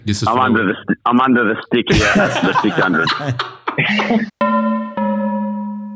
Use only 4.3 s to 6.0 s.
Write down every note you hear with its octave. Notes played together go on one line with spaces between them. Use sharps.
A3
G#3